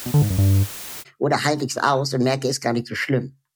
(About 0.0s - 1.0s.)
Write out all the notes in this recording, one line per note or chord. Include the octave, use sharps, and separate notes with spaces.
B2
D3
G#2
F#2
G2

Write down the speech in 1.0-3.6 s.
oder halte ich es aus und merke, ist gar nicht so schlimm.